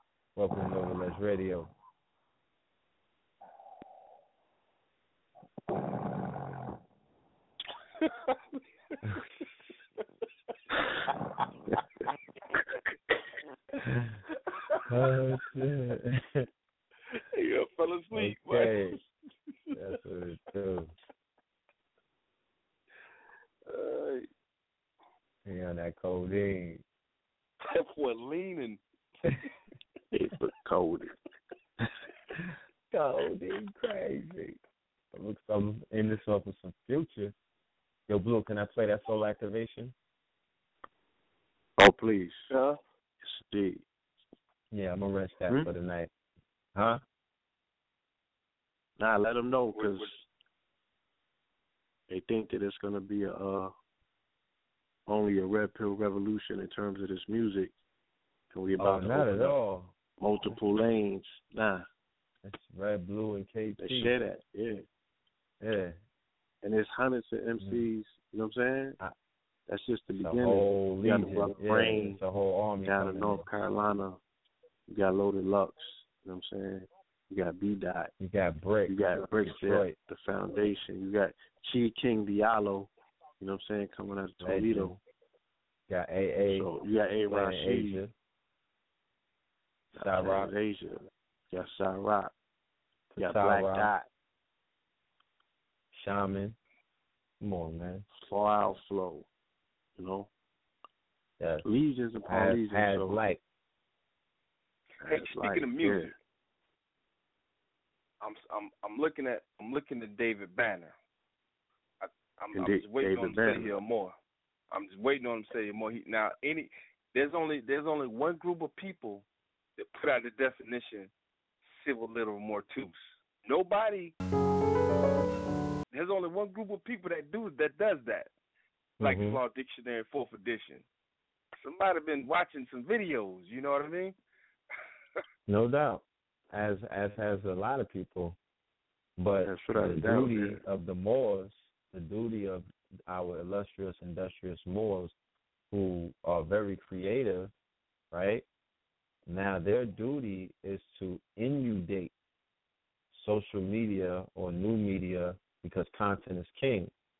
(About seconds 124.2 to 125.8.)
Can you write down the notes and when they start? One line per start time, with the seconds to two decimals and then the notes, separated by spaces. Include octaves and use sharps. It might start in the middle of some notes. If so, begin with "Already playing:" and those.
Already playing: F#2
124.32 C#3 F#3 G#4
124.61 F#2 A4
124.75 B4
124.89 C#3 F#3 D5
125.03 C#5
125.17 D2 B4
125.46 D3 F#3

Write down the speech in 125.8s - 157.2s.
There's only one group of people that do that does that, like Mhm. the Law Dictionary Fourth Edition. Somebody been watching some videos. You know what I mean? No doubt. As as has a lot of people. But That's without the doubt, duty yeah. of the Moors, the duty of our illustrious, industrious Moors who are very creative, right? Now their duty is to inundate social media or new media because content is king.